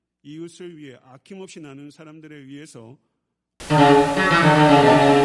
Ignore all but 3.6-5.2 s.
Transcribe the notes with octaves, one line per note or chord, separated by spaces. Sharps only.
D3
C#3
F#3
E3
D3
D3
C#3
B2
C#3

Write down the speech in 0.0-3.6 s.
이웃을 위해 아낌없이 나눈 사람들에 의해서